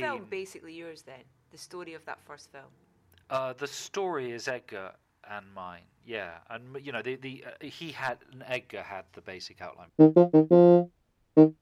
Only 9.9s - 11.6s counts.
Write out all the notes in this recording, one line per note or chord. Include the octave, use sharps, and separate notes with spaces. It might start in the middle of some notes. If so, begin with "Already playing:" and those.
D#3
F3
D#3
F3
D#3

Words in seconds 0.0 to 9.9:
film basically yours then? The story of that first film? Uh, the story is Edgar and mine. Yeah, and you know the the uh, he had and Edgar had the basic outline